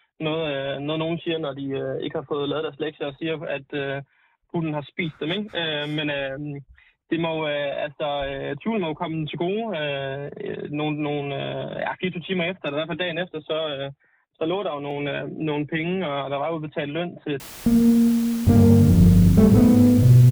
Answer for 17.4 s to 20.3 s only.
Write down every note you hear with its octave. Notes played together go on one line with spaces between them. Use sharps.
A#3
G2 D3 A#3
G1 F2
G3 A3
G#2 A3 B3
B2